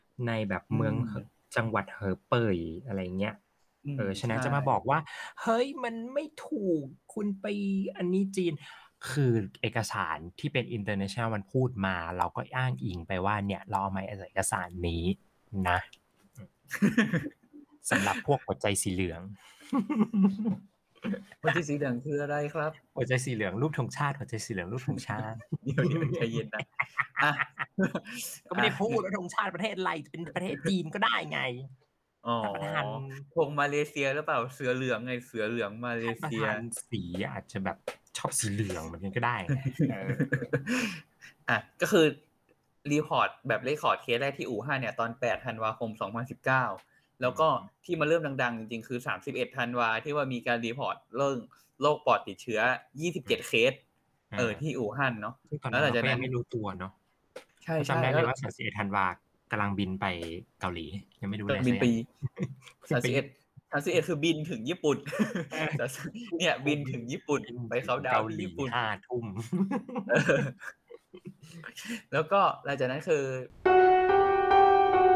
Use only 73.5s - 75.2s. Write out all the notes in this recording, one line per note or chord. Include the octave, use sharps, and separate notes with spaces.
F#4 F#5
G4 G5
G4 G5
F#4 F#5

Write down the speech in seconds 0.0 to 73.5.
ในแบบเมืองอืมจังหวัดเหอเป่ยอะไรเงี้ยมเออฉะนั้นใช่จะมาบอกว่าเฮ้ยมันไม่ถูกคุณไปอันนี้จีน คือเอกสารที่เป็น international มันพูดมา เราก็อ้างอิงไปว่าเนี่ย เราเอามาเอกสารนี้ นะสำหรับพวกหัวใจสีเหลืองวันที่สีเหลืองคืออะไรครับ หัวใจสีเหลืองรูปธงชาติหัวใจสีเหลืองรูปธงชาติเดี๋ยวนี้มันใจเย็นนะอะก็ไม่ได้พูดว่าธงชาติประเทศอะไรเป็นประเทศจีนก็ได้ไงอ๋อท่านประธานธงมาเลเซียหรือเปล่าเสือเหลืองไงเสือเหลืองมาเลประเซียธานสีอาจจะแบบชอบสีเหลืองเหมือนกันก็ได้ไงเอออะก็คือ report แบบ record case แรกที่อู่ฮั่นเนี่ยตอน 8 ธันวาคม 2019 แล้วก็ ที่มาเริ่มดังๆ จริงๆ คือ 31ธันวาที่ว่ามีการ report เรื่อง โรคปอดติดเชื้อ 27 เคส เออที่อู่ฮั่นเนาะซึ่งตอนแล้นั้วนหลังเราจากก็นั้ยันงไม่รู้ตัวเนาะ ใช่ใช่จำได้เลแล้ยวว่า31ธันวา กำลังบินไปเกาหลียังไม่รู้เลยบินสักปี อย่าง31 31คือบินถึงญี่ปุ่น เนี่ยบินถึงญี่ปุ่นไปเขาดาวน์ที่ญี่ปุ่นห้าทุ่มเออแล้วก็หลังจากนั้นคือ